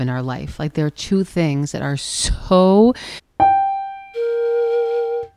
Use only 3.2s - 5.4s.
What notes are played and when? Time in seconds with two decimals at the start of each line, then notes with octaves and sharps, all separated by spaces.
3.40 G5
4.14 A#4